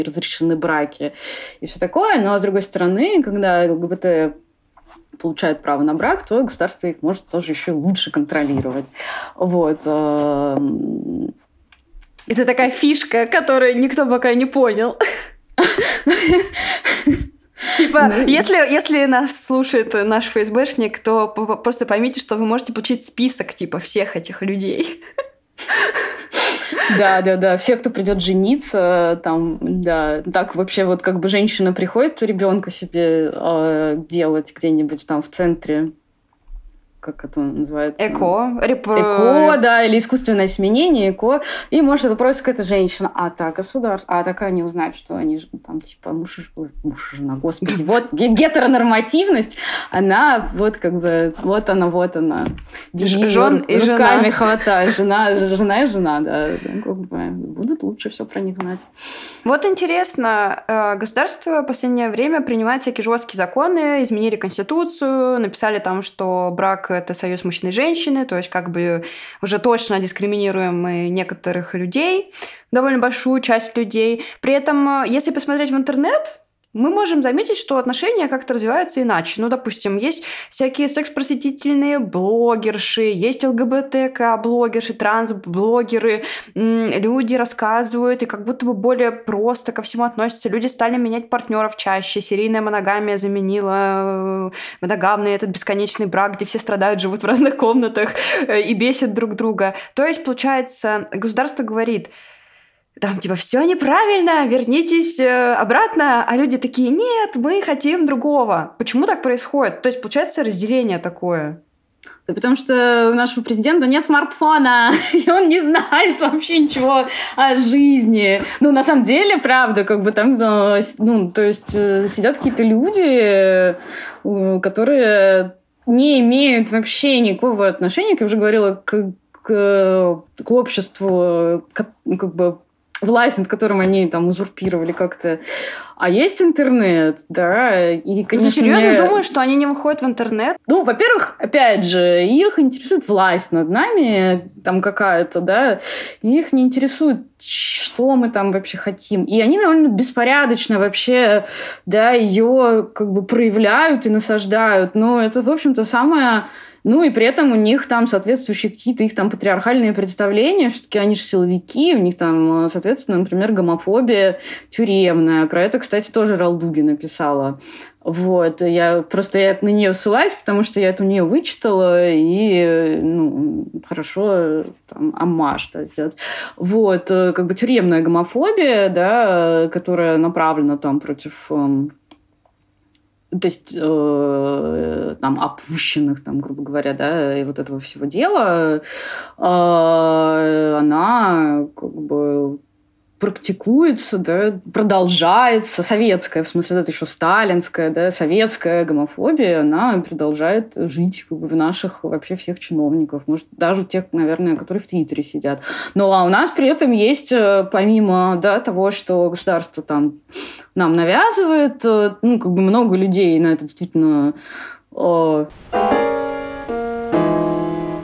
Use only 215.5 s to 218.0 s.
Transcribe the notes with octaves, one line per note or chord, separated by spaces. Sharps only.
G#3 A3 G4 B4 F5
C#4 G#4 A#4 D5
A#3
E3 F3 G#3 D#4 E4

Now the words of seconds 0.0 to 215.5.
разрешены браки и все такое, но с другой стороны, когда ЛГБТ получают право на брак, то государство их может тоже еще лучше контролировать. Вот. Эм. Это такая фишка, которую никто пока не понял. Типа, ну, если, если нас слушает наш ФСБшник, то просто поймите, что вы можете получить список типа всех этих людей. Да, да, да. Все, кто придет жениться, там, да, так вообще вот как бы женщина приходит ребенка себе э, делать где-нибудь там в центре как это называется? Эко. Репро... Эко, да, или искусственное сменение, эко. И может это просто какая-то женщина. А так государство. А так они узнают, что они же там типа муж, муж жена, господи. Вот гетеронормативность, она вот как бы, вот она, вот она. Бери, Жен и руками жена. хватай. Жена, жена и жена, да. Как бы, будут лучше все про них знать. Вот интересно, э, государство в последнее время принимает всякие жесткие законы, изменили конституцию, написали там, что брак это союз мужчины и женщины, то есть как бы уже точно дискриминируем мы некоторых людей, довольно большую часть людей. При этом, э, если посмотреть в интернет, мы можем заметить, что отношения как-то развиваются иначе. Ну, допустим, есть всякие секс-просветительные блогерши, есть ЛГБТК-блогерши, транс-блогеры, люди рассказывают и как будто бы более просто ко всему относятся. Люди стали менять партнеров чаще, серийная моногамия заменила э, моногамный этот бесконечный брак, где все страдают, живут в разных комнатах э, и бесят друг друга. То есть, получается, государство говорит, там типа все неправильно, вернитесь э, обратно, а люди такие, нет, мы хотим другого. Почему так происходит? То есть получается разделение такое. Да потому что у нашего президента нет смартфона, и он не знает вообще ничего о жизни. Ну, на самом деле, правда, как бы там, э, ну, то есть э, сидят какие-то люди, которые не имеют вообще никакого отношения, как я уже говорила, к к, к обществу, как, как бы власть, над которым они там узурпировали как-то. А есть интернет, да, и, конечно... Ты серьезно мне... думаешь, что они не выходят в интернет? Ну, во-первых, опять же, их интересует власть над нами, там какая-то, да, их не интересует, что мы там вообще хотим. И они довольно беспорядочно вообще, да, ее как бы проявляют и насаждают. Но это, в общем-то, самое ну и при этом у них там соответствующие какие-то их там патриархальные представления, все-таки они же силовики, у них там, соответственно, например, гомофобия тюремная. Про это, кстати, тоже Ралдуги написала. Вот, я просто я на нее ссылаюсь, потому что я это у нее вычитала, и, ну, хорошо там аммаж да, сделать. Вот, как бы тюремная гомофобия, да, которая направлена там против эм, то есть э, там опущенных, там, грубо говоря, да, и вот этого всего дела, э, она как бы практикуется, да, продолжается, советская, в смысле, это еще сталинская, да, советская гомофобия, она продолжает жить как бы, в наших вообще всех чиновников, может, даже тех, наверное, которые в Твиттере сидят. Но а у нас при этом есть, э, помимо да, того, что государство там нам навязывает, э, ну, как бы много людей на это действительно Э,